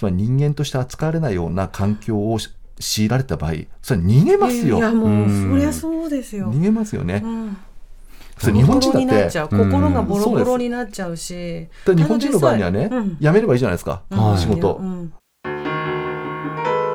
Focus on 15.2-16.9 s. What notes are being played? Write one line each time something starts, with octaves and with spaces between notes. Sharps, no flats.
D2
D#3
D2
D2
D#3
D#3
A#4
G#3 A4 B4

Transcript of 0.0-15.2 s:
つまり人間として扱われないような環境をし強いられた場合それは逃げますよ。いやもううん。そりゃそうですよ。逃げますよね、うんそれ日本人だって。ボロボロになっちゃう。うん。心がボロボロになっちゃうし、だから日本人の場合にはね、ただでさえ辞めればいいじゃないですか、はい仕事、うん。